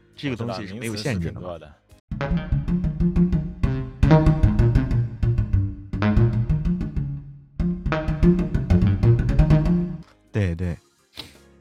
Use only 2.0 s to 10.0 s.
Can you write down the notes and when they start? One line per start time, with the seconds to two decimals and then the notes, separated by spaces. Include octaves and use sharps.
2.11 C3
2.21 C#3
2.31 F3
2.37 D#3
2.52 C#3
2.68 F3
2.84 D#3
3.00 F3
3.16 F3
3.32 D#3
3.63 C3
4.03 C#3
4.10 D#3
4.26 D#3
4.43 G#2
4.59 A#2
4.75 C3
4.91 A#2
5.23 A#2
5.38 G#2
5.53 G2
5.93 G2
6.02 G#2
6.17 A#2
6.33 A#2
6.49 D#3
6.65 F3
6.81 D#3
6.96 C#3
7.60 F3
7.86 C#3
7.92 D#3
8.08 D#3
8.23 F3
8.39 D#3
8.54 C3
8.70 F2
8.82 G#2
8.86 G2
9.03 A#2
9.19 C3
9.29 C#3
9.39 D#3
9.50 D#3
9.65 F3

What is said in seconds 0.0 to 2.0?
这个东西是没有限制。的的。